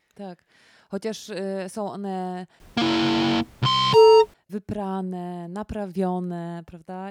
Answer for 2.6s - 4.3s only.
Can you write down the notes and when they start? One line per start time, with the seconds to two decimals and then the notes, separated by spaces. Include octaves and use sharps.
2.77 A#3 E4
3.62 C2 C6
3.94 A4 A#5